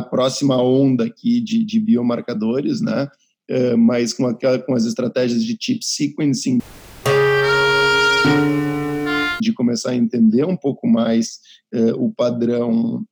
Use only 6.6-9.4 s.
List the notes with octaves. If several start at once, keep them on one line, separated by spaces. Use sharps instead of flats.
C#3 G4
A#4
D3
F4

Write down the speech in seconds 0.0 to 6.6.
próxima onda aqui de, de biomarcadores, né, é, mas com, aquela, com as estratégias de chip sequencing,